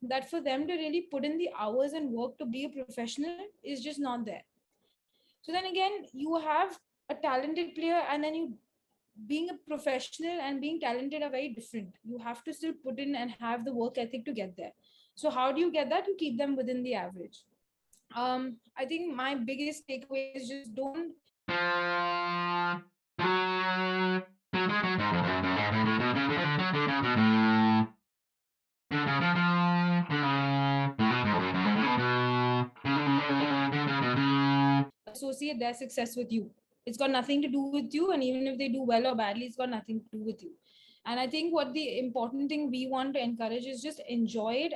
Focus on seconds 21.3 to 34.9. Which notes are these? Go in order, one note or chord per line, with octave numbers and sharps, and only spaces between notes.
F3
F3
F#3
F#3
G#3
F#3
G#2
F2
F2
F#2
F#2
G#2
A2
A2
B2
C#3
D3
F3
D3
F#3
D3
C#3
B2
A2
D3
C#3
F3
F3
D3
C#3
A2
B2
G#2
F2
F#2
F#2
G#2
A2
C#3
B2
B2
C#3
D3
C#3
D3
C#3
D3
C#3
D3
C#3
B2
C#3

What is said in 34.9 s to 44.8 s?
associate their success with you. It's got nothing to do with you, and even if they do well or badly, it's got nothing to do with you. And I think what the important thing we want to encourage is just enjoy it